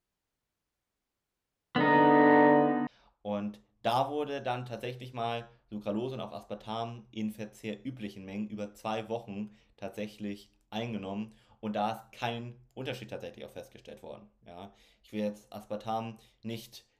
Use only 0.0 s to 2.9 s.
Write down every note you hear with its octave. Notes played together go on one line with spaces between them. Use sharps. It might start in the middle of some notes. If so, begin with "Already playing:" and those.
D3 B3 D#4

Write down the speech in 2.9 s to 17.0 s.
Und da wurde dann tatsächlich mal Sucralose und auch Aspartam in verzehrüblichen Mengen über zwei Wochen tatsächlich eingenommen und da ist kein Unterschied tatsächlich auch festgestellt worden. Ja. Ich will jetzt Aspartam nicht